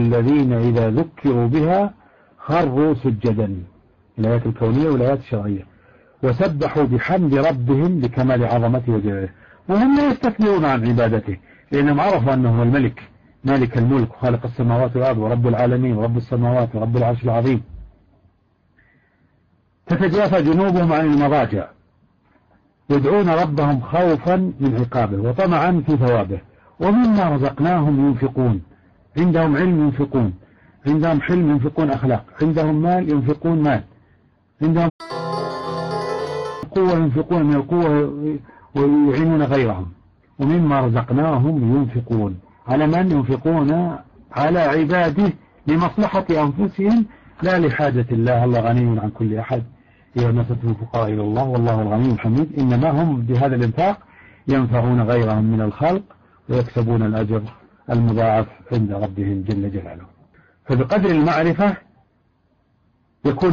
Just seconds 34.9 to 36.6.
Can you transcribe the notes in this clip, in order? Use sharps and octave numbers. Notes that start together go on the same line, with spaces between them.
E4
C3 E3 F4
G#4
F2 F4
D4
C3 E3
F4
F2 G#4
B4
A4
D3 F3
B4
A4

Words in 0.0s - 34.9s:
الذين إذا ذكروا بها خروا سجدا. الآيات الكونية والآيات الشرعية. وسبحوا بحمد ربهم لكمال عظمته وجلاله. وهم لا يستكبرون عن عبادته لأنهم عرفوا أنه هو الملك. مالك الملك وخالق السماوات والأرض ورب العالمين ورب السماوات ورب العرش العظيم. تتجافى جنوبهم عن المضاجع. يدعون ربهم خوفا من عقابه وطمعا في ثوابه. ومما رزقناهم ينفقون. عندهم علم ينفقون. عندهم حلم ينفقون أخلاق. عندهم مال ينفقون مال. عندهم